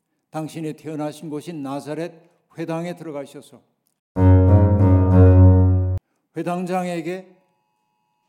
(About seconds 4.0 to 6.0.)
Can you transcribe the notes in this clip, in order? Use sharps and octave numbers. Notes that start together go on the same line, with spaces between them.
F#2
G#2
F#2
F#2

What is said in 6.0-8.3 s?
회당장에게